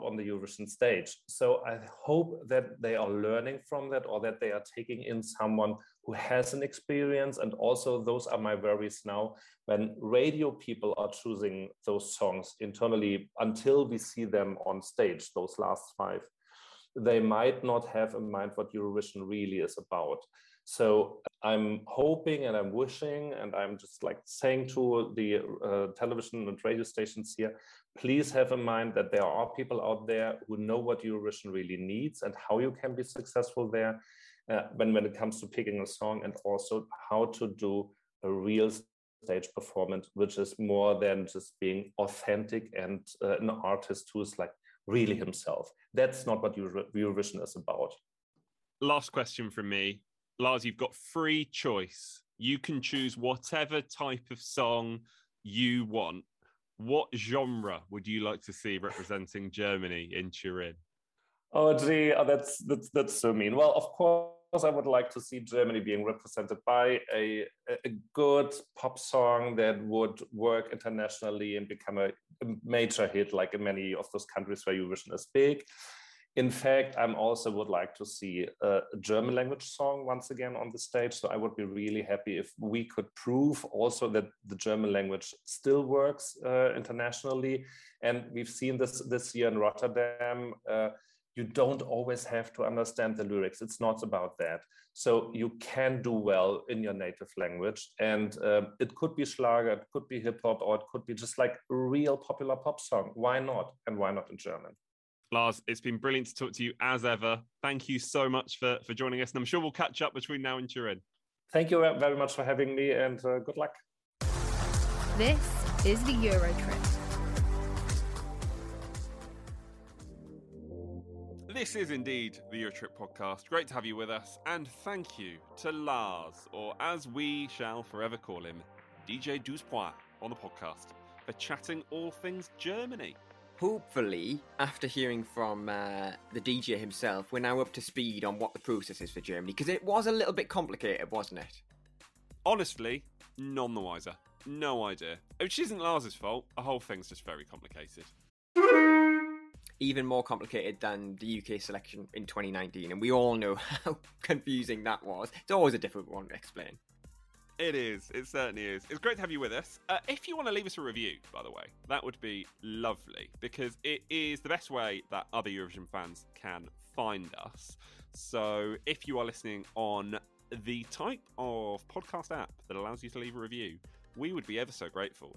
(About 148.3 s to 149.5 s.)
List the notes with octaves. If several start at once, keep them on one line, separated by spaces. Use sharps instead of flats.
F4
G4
B4
D#4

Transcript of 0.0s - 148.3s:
on the Eurovision stage. So I hope that they are learning from that, or that they are taking in someone who has an experience. And also, those are my worries now when radio people are choosing those songs internally until we see them on stage. Those last five, they might not have in mind what Eurovision really is about. So I'm hoping and I'm wishing and I'm just like saying to the uh, television and radio stations here, please have in mind that there are people out there who know what Eurovision really needs and how you can be successful there uh, when, when it comes to picking a song and also how to do a real stage performance, which is more than just being authentic and uh, an artist who is like really himself. That's not what Eurovision is about. Last question from me Lars, you've got free choice. You can choose whatever type of song you want. What genre would you like to see representing Germany in Turin? Oh, gee, oh, that's that's that's so mean. Well, of course, I would like to see Germany being represented by a a good pop song that would work internationally and become a, a major hit, like in many of those countries where Eurovision is big. In fact, I'm also would like to see a German language song once again on the stage. So I would be really happy if we could prove also that the German language still works uh, internationally. And we've seen this this year in Rotterdam. Uh, you don't always have to understand the lyrics. It's not about that. So you can do well in your native language. And uh, it could be Schlager, it could be hip hop, or it could be just like real popular pop song. Why not? And why not in German? Lars, it's been brilliant to talk to you as ever. Thank you so much for, for joining us. And I'm sure we'll catch up between now and Turin. Thank you very much for having me and uh, good luck. This is the Euro Trip. This is indeed the Eurotrip podcast. Great to have you with us, and thank you to Lars, or as we shall forever call him, DJ Douze Point, on the podcast for chatting all things Germany hopefully, after hearing from uh, the DJ himself, we're now up to speed on what the process is for Germany because it was a little bit complicated, wasn't it? Honestly, none the wiser. No idea. Which isn't Lars's fault. The whole thing's just very complicated.